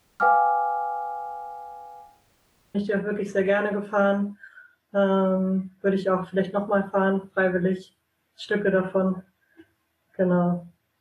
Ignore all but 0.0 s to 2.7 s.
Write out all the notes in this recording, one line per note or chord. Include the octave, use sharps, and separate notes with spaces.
B4 F5 G5 G#5 D6 F6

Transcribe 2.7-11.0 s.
ich die auch wirklich sehr gerne gefahren. Ähm, würde ich auch vielleicht nochmal fahren, freiwillig. Stücke davon. Genau.